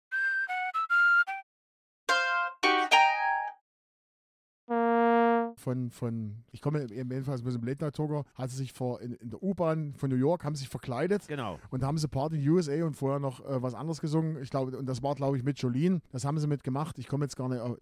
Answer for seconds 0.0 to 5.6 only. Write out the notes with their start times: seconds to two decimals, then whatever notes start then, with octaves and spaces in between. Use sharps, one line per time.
0.12 G6
0.48 F#5
0.74 E6
0.90 F6
1.27 G5
2.09 C5 F5
2.63 D#4 F#4 G4 C#6
2.91 D#5 G5 G#5 A#5
4.71 A#3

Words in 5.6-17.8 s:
von, von ich komme jedenfalls mit dem Late Night Talker, hat sie sich vor, in, in der U-Bahn von New York, haben sich verkleidet. Genau. Und da haben sie Party USA und vorher noch äh, was anderes gesungen. Ich glaube, und das war, glaube ich, mit Jolene. Das haben sie mitgemacht. Ich komme jetzt gar nicht auf.